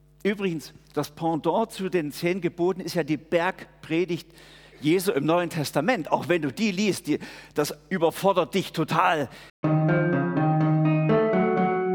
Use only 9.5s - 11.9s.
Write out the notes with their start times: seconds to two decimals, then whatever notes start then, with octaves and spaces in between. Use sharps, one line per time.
9.64 D#3
9.89 F3
10.13 C#3
10.37 D#3
10.61 D#3
10.85 D#4
11.09 A3
11.33 F#3
11.57 F#3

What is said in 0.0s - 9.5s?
Übrigens, das Pendant zu den zehn Geboten ist ja die Bergpredigt Jesu im Neuen Testament. Auch wenn du die liest, die, das überfordert dich total